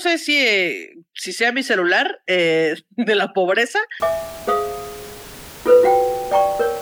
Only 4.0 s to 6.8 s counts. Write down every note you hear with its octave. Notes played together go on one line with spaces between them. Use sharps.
E5 G#5 D6
G#4 C5 F5 D#6
F4 A4 B4 C5
F4 F#4 F#5 G5
D5 G5 A#5 C#6
A#4 C#5